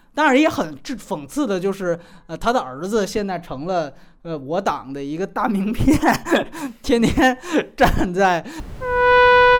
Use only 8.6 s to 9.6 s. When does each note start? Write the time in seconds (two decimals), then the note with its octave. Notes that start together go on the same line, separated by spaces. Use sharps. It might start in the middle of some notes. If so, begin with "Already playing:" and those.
8.83 B4